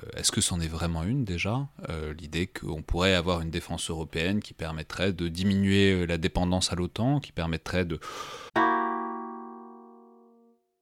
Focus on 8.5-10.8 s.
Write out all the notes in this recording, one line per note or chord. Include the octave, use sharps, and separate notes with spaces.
A#3 E4 F#4 G4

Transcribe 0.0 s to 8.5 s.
Est-ce que c'en est vraiment une déjà? Euh, L'idée qu'on pourrait avoir une défense européenne qui permettrait de diminuer euh, la dépendance à l'OTAN, qui permettrait de